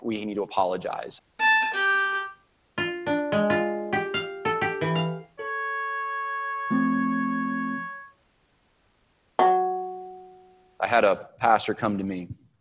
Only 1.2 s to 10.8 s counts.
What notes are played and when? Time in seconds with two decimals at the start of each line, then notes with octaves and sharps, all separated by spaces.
1.39 A5
1.74 G4
2.78 F4
3.06 D4
3.32 G#3
3.50 F4
3.93 G4
4.14 F5
4.45 A4
4.61 G4
4.81 E3
4.95 F5
5.39 A4 C#5
6.71 F3 A3 C4
9.39 F#3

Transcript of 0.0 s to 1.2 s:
We need to apologize.